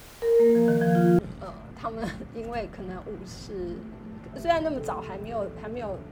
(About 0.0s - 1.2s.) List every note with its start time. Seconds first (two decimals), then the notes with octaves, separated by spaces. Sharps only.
0.22 A#4
0.39 A#3
0.55 F3
0.68 D#3
0.81 F3
0.95 F4